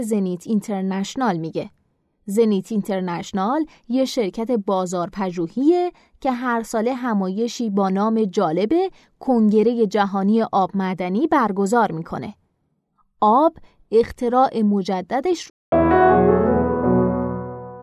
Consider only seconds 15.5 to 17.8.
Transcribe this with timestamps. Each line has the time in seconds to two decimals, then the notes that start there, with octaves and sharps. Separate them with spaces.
15.72 E2 E4
15.91 F#4
16.09 B2 F#3 G#4
16.28 A4
16.39 A3
16.46 E2 B3
16.83 B2 F#3